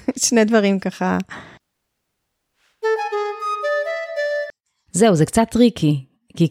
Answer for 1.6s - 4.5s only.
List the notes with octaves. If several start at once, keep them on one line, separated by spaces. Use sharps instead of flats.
A4
G#5
G#4
D#6
D5
E5
D5